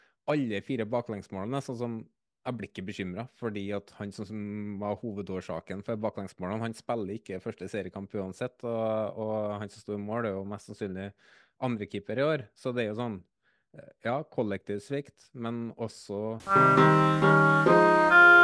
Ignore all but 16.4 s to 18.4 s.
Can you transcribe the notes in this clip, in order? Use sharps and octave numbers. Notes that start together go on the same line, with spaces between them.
G3
C3 D#3
D#3 G3 C4
D#3 G3 C#4
F3 G#3 D#4
F4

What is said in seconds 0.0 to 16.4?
alle fire baklengsmålene, sånn som jeg blir ikke bekymra, fordi at han som, var hovedårsaken for baklengsmålene, han spiller ikke første seriekamp uansett, og, og han som sto i mål, er jo mest sannsynlig andrekeeper i år. Så det er jo sånn eh, ja, kollektiv svikt, men også